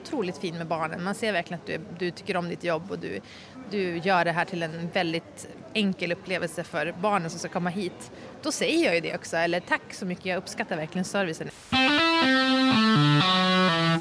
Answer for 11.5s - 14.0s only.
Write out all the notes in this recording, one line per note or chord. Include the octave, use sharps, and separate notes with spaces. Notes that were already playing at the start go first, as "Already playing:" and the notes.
C4
D4
E4
C4
A3
D3
F#3
E3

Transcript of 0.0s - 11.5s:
otroligt fin med barnen. Man ser verkligen att du, är, du tycker om ditt jobb och du, du gör det här till en väldigt enkel upplevelse för barnen som ska komma hit. Då säger jag ju det också, eller tack så mycket, jag uppskattar verkligen servicen